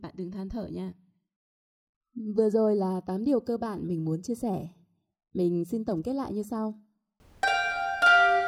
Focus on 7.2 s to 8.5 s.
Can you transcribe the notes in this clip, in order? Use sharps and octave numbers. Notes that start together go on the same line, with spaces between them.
F5 G5
G4 F5